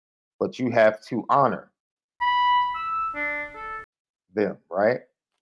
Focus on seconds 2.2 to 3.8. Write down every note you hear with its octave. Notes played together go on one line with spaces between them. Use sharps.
B5
E6
D4
A4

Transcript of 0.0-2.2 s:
But you have to honor